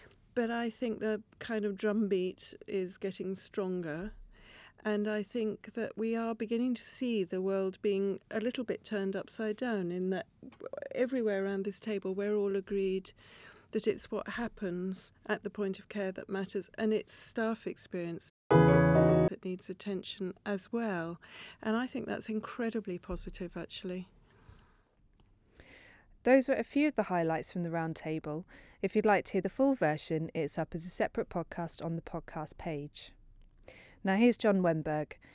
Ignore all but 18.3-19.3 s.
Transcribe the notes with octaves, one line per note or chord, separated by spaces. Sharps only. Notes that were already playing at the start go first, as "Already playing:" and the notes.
E2 C#3 E3 G#4 B4
C#5
G#4 B4
D#4 F#4
F#4